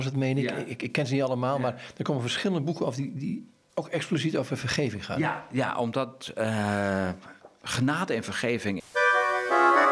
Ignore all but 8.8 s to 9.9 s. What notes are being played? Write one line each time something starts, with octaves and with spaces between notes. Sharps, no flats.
B4 D5 D6 G6
F#4
F#5
C#4 F4 G#4 E5
D4 E4 F#4 G#4 D5 F#5